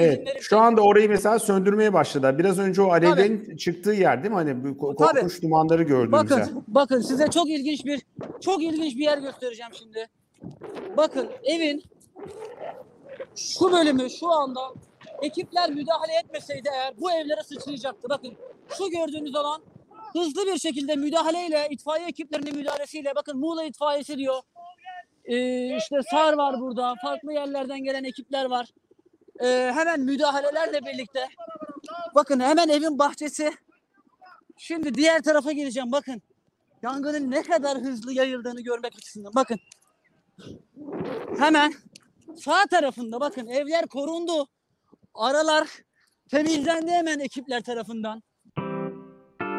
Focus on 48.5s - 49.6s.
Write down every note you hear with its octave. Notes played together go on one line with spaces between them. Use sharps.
E3 G3 C4
G3 D4 F4 A4